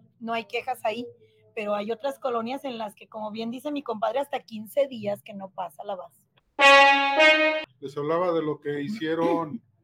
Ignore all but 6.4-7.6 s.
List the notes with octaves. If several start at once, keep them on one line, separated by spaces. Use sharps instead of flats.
C#4
D#4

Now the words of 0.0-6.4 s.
no hay quejas ahí pero hay otras colonias en las que, como bien dice mi compadre, hasta 15 días que no pasa la base.